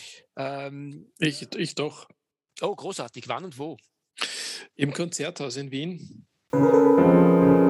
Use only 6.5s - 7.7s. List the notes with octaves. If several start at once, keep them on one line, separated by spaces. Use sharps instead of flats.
C#3 B4
A#4
A4 B4
F3 G#3 C4
C#3